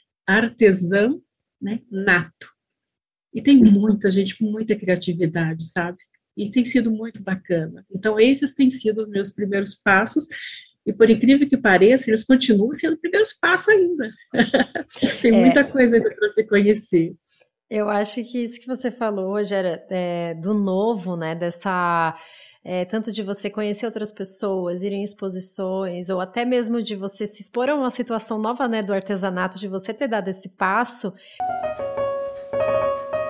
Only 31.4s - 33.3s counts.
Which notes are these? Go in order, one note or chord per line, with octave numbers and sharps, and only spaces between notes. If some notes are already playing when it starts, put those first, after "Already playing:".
Already playing: F#5
F5
D#5
C#5
C#5
C#5
D#5
C#5
D#5
C#5
D#5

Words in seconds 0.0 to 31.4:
Artesão, né? Nato. E tem muita gente com muita criatividade, sabe? E tem sido muito bacana. Então, esses têm sido os meus primeiros passos, e por incrível que pareça, eles continuam sendo primeiros passos ainda. tem é, muita coisa ainda para se conhecer. Eu acho que isso que você falou hoje era é, do novo, né? Dessa. É, tanto de você conhecer outras pessoas, ir em exposições, ou até mesmo de você se expor a uma situação nova, né, do artesanato, de você ter dado esse passo,